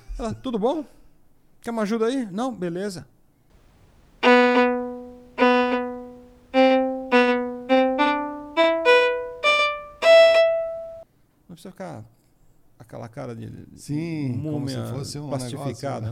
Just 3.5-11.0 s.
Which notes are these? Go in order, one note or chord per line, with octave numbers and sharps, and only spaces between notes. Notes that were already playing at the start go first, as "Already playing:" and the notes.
B3
B3
C4
B3
C4
D4
E4
B4
D5
E5